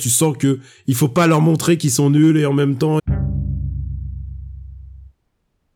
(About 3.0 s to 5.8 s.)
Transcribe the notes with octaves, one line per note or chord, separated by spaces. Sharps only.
C2 F#2 C#3 G3